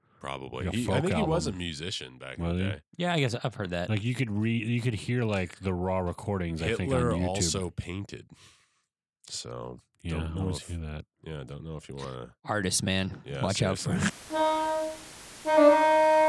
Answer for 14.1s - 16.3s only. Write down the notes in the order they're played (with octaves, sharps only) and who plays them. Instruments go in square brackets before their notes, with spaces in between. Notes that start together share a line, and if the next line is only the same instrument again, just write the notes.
[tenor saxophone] D#4
D#4
D4
D#4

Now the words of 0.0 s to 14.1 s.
Probably. Like He, I folk think he was a musician back Was in the he? day. Yeah, I guess I've heard that. Like you could read, you could hear like the raw recordings. I think on YouTube. also painted. So, yeah, don't I know always if- hear that. yeah, I don't know if you want to. Artist, man. Yeah, Watch out for him.